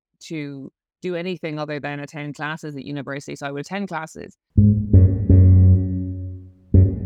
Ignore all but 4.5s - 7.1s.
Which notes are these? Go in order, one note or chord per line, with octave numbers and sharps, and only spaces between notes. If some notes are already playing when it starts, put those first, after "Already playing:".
G#2
F#2
F#2
F#2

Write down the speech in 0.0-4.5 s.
to do anything other than attend classes at university. So I would attend classes,